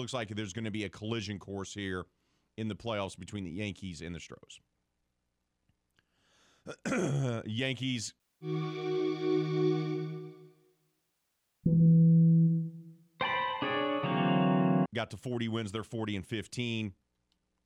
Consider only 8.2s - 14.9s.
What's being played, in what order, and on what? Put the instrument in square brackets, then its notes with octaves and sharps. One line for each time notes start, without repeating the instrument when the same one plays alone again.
[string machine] D#3 F#4 C#6 D6
[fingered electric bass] E3
[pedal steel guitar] C5 G5 A5 B5
D4 G#4 C#5 D5
D3 E3 F#3 A#3 C4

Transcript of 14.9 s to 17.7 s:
got to 40 wins. They're 40 and 15.